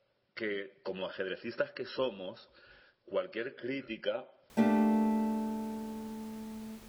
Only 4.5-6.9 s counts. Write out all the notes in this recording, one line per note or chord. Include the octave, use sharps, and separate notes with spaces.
A3 A#3 D4 G4